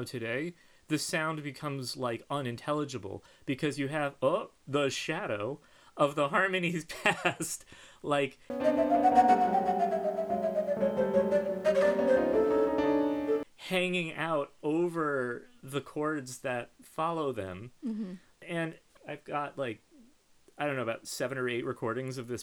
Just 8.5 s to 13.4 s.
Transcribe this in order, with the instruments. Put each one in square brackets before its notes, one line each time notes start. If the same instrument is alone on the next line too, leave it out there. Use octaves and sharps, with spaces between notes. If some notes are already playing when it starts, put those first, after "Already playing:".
Already playing: [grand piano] B3 C#4
C4 D4
[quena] D#5
[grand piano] C4 D4 [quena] E5
[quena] F5
[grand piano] B3 C#4
[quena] F#5
[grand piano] A#3 C4
[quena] F#5
[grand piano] G3 A3 [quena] F#5
[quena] F#5
[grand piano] F#3 G#3
[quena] G5
[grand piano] G3 [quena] F#5
[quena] F5
E5
D#5
E5
[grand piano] F#3 G#3 [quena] F5
[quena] E5
D#5
D5
[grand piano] A3
[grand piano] F#3 G#3 [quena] C#5
[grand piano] G3 A3 [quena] C5
[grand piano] F#3 G#3 [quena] C#5
[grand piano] F#3 [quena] D5
[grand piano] F#3
[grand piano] G3 [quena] D#5
[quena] C#5
[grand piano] A#3 C4 [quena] D5
[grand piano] B3 C#4
[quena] C5
[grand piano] D#4 F4
[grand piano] D4 E4 [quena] A4
[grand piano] C#4 D#4
C#4 D#4
D4
C#4 D#4
[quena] A4